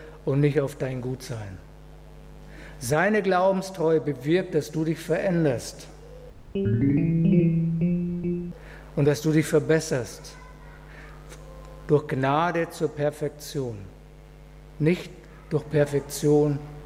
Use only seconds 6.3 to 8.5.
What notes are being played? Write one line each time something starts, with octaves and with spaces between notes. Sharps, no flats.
G3
A2
A#2
C#3
D3
E3
G3
F3
E3
F3
F3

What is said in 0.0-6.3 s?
und nicht auf dein Gutsein. Seine Glaubenstreue bewirkt, dass du dich veränderst